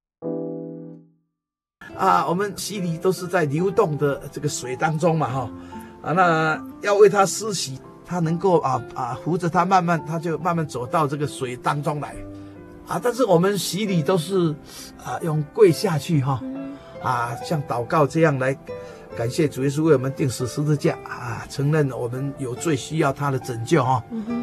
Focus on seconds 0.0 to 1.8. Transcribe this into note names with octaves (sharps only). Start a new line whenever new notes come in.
E3 B3 D4 G4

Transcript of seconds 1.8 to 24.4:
啊，我们洗礼都是在流动的这个水当中嘛，哈，啊，那要为他施洗，他能够啊啊扶着他慢慢，他就慢慢走到这个水当中来，啊，但是我们洗礼都是啊用跪下去哈，啊像祷告这样来感谢主耶稣为我们定死十字架啊，承认我们有罪需要他的拯救哈，